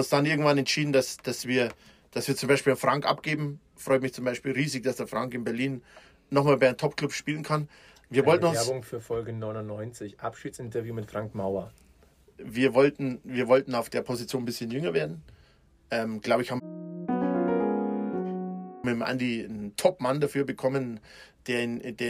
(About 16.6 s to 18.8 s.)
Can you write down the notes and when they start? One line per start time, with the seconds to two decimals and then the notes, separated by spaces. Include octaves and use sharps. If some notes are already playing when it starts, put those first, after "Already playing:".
Already playing: F3 D#4
17.08 F#3 B3
17.21 C#4
17.34 F4
17.48 A#4
17.60 G#3 G#4
18.13 F#3 F#4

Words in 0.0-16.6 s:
uns dann irgendwann entschieden, dass, dass, wir, dass wir zum Beispiel Frank abgeben. Freut mich zum Beispiel riesig, dass der Frank in Berlin nochmal bei einem Topclub spielen kann. Wir wollten uns, Werbung für Folge 99. Abschiedsinterview mit Frank Mauer. wir wollten, wir wollten auf der Position ein bisschen jünger werden. Ähm, Glaube ich, haben